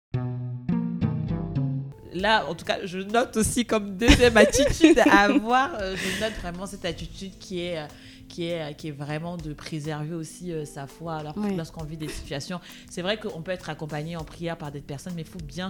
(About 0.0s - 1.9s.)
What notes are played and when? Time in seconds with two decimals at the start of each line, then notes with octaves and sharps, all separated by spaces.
0.14 B2
0.69 F3 A#3
1.01 G2 B2 D#3 A3
1.27 G1 G2 E3
1.55 C#3 C4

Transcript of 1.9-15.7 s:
là, en tout cas, je note aussi comme deuxième attitude à avoir, euh, je note vraiment cette attitude qui est, euh, qui est, qui est vraiment de préserver aussi euh, sa foi alors lorsqu'on vit des situations. C'est vrai qu'on peut être accompagné en prière par des personnes, mais il faut bien